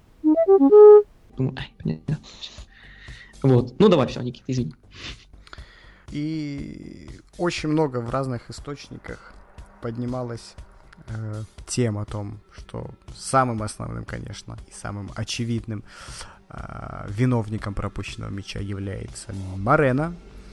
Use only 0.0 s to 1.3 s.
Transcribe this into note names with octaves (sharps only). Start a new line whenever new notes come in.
D#4
E5
G4
C#4
G#4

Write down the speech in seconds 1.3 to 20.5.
думаю, ай, понятно. Вот. Ну давай, все, Никита, извини. И очень много в разных источниках поднималась э, тема о том, что самым основным, конечно, и самым очевидным э, виновником пропущенного мяча является Марена.